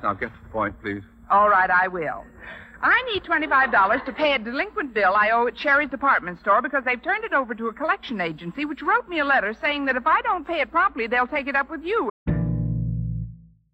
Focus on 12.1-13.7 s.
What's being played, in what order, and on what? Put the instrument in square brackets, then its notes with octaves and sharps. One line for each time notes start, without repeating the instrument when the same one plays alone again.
[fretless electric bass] A#1 A#2 D3 E3